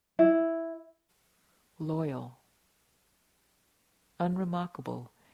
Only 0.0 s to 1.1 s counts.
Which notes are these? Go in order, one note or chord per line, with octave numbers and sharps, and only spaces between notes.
E4